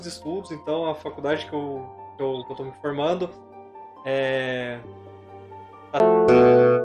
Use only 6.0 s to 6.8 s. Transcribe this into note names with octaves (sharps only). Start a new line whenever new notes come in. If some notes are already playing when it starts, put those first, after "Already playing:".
Already playing: F3 A3 F#4
B2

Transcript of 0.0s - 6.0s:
de estudos, então a faculdade que eu, que eu, que eu tô me formando é, tá